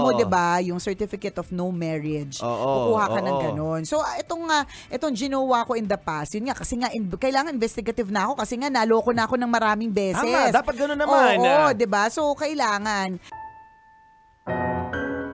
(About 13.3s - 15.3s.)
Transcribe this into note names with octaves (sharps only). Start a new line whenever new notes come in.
A5
F#1 F2 B2 D#5 A#6
E1 C#4 B4 F#6 G6